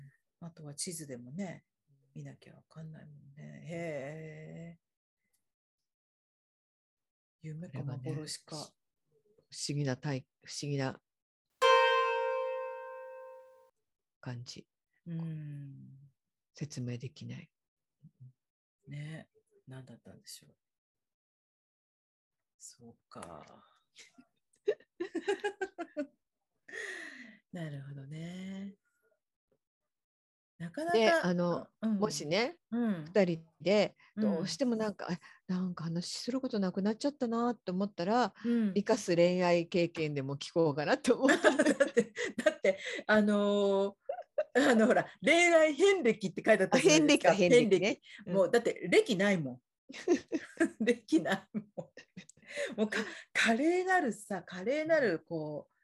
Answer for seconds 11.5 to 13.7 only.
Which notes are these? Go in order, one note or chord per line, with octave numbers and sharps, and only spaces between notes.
A#4 C5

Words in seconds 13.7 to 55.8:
感じうん。説明できない。ね、何だったんでしょう。そうか。なるほどね。なかなでか、あのうんもし、ねうん、2人でうんどうしてもなんか、えなんか話することなくなっちゃったなと思ったらうん、生かす恋愛経験でも聞こうかなと思う。だって、だって、あのーあのほら恋愛遍歴って書いてあったあじゃないですか遍歴か遍歴ね。うんもうだって歴ないもん。歴ないもん。もうか華麗なるさ華麗なるこ